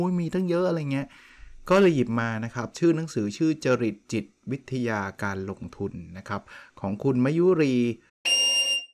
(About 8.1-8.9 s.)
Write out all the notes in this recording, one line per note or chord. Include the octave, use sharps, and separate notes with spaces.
F7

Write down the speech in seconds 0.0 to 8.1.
มีตั้งเยอะอะไรเงี้ยก็เลยหยิบมานะครับ ชื่อหนังสือชื่อจริตจิตวิทยาการลงทุนนะครับของคุณมยุรี